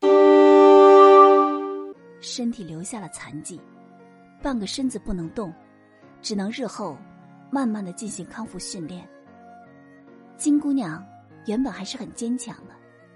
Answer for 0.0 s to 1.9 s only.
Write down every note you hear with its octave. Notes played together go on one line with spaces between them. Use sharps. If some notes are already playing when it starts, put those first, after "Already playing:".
D4 G4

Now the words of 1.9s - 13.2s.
身体留下了残疾，半个身子不能动，只能日后慢慢的进行康复训练。金姑娘原本还是很坚强的，